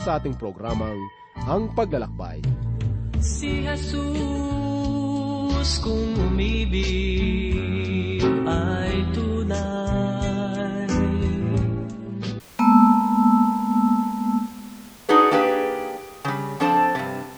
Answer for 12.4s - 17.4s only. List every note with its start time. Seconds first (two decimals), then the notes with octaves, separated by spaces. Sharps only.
12.59 G#3 A#3 B3 A5 E6
15.09 D4 D#4 F#4 G#4 B4
15.31 A#3 D4 G4 G#4 B4 G5
16.25 C#3 G3
16.60 F3 C4 D4 A4 C5 A5
16.95 G2 C3